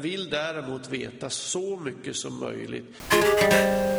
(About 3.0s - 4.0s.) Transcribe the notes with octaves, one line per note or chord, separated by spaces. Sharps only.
G#3 F4
G#3 G4
G3 G#4
G3 C5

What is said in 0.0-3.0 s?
vill däremot veta så mycket som möjligt.